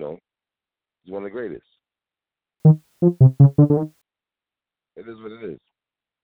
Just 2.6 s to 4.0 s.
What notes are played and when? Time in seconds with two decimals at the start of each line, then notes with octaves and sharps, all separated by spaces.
2.65 D#3
3.02 F3
3.21 C3
3.40 C#3
3.58 D3
3.70 D3
3.77 D#3